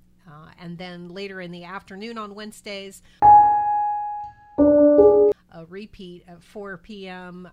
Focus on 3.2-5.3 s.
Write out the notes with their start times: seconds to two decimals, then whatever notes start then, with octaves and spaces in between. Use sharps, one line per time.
3.22 G#5
4.58 D4
4.98 G#4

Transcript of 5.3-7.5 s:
a repeat at 4 p.m.